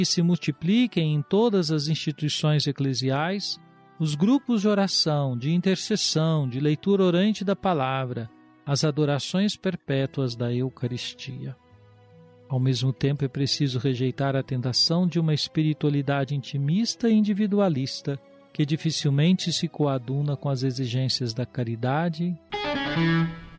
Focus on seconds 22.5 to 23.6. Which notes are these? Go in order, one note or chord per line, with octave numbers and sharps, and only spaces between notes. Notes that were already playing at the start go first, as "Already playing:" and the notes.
G#4
D4
C#4
D3
E3